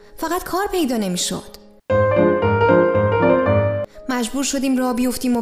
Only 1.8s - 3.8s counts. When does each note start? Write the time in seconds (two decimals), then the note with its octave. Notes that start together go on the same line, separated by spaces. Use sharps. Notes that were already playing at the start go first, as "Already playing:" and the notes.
1.90 G#2 C5
2.11 D5
2.16 F3 G#3 D4 C5
2.42 G#2 A#4
2.61 A#4
2.68 F3 G#3 D4 C5
2.94 G#2 C5
3.12 A#4
3.20 F3 C4 D5
3.29 C5
3.46 G#2 D5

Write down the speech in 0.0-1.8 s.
فقط کار پیدا نمی‌شد.